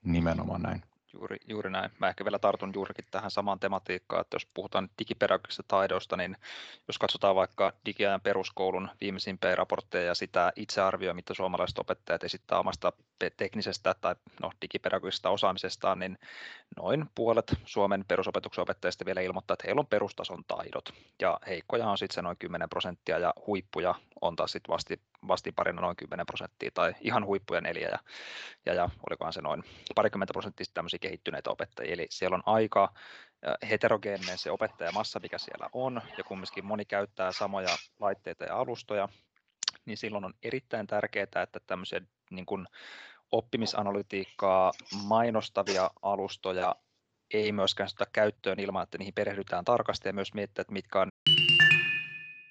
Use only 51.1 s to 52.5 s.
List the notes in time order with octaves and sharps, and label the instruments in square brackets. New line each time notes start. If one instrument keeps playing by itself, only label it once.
[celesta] F#7
F7
F7
A6
D#7